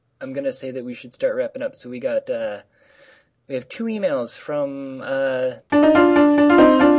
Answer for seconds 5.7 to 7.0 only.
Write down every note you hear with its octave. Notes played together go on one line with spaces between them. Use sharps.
D4
D#4
D4 F4
D4
D4
F4
C4 D#4
D4 F4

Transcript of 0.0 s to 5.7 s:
I'm gonna say that we should start wrapping up. So we got, uh, we have two emails from, uh,